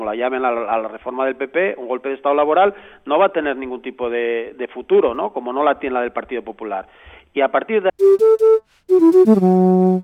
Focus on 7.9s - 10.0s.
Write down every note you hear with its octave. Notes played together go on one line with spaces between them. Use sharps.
G4
A4
A4
F#4
E4
F#4
A3
G3
F#3